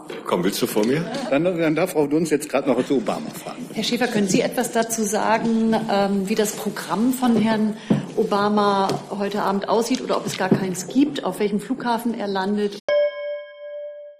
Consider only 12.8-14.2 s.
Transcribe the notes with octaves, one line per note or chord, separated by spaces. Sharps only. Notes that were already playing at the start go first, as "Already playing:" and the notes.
D5